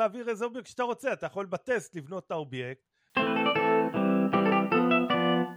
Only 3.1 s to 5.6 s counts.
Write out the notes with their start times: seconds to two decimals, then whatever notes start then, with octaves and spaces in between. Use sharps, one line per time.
3.17 E3 A3 C4 C5
3.27 B4
3.36 A4
3.46 D5
3.55 E3 A3 C4 A4
3.94 E3 G3 C4
4.33 E3 G3 C4 G4
4.46 A4
4.52 G4
4.71 F3 B3 A4
4.91 E5
5.10 F3 B3 D5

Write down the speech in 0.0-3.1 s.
להעביר איזה אובייקט שאתה רוצה, אתה יכול בטסט לבנות את האובייקט,